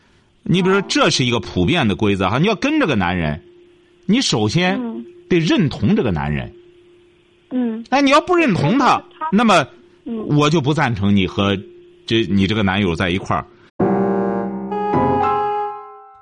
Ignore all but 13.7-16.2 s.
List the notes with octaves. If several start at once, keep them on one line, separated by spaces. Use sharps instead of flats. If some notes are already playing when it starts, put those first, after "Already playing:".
C2 A#2 F#3 G3
G#4
F#1 C3 B5
G5 C6 E6